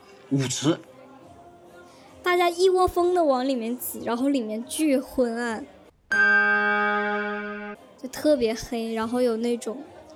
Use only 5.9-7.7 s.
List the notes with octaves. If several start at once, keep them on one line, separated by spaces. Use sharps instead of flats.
G#3 G6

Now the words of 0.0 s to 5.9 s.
舞池，大家一窝蜂的往里面挤，然后里面巨昏暗，